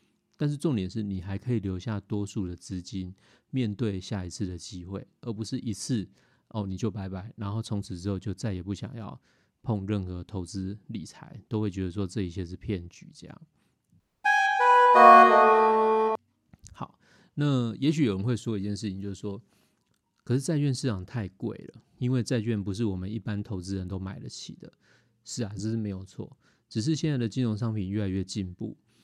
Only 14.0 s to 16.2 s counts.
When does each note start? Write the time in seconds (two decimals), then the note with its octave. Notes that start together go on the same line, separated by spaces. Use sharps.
14.25 G5 G#5
14.60 B4
14.95 A#3 F#4 D#5
15.29 A3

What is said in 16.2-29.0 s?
好，那也许有人会说一件事情，就是说，可是债券市场太贵了，因为债券不是我们一般投资人都买得起的。是啊，这是没有错，只是现在的金融商品越来越进步，